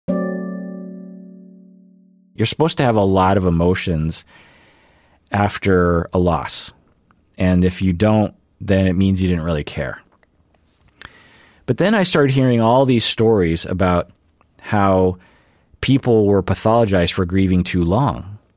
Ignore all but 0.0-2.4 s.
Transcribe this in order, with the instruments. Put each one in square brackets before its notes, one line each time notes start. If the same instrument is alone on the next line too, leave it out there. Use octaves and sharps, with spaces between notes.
[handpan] F#3 A3 C4 D5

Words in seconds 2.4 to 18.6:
You're supposed to have a lot of emotions after a loss. And if you don't, then it means you didn't really care. But then I started hearing all these stories about how people were pathologized for grieving too long.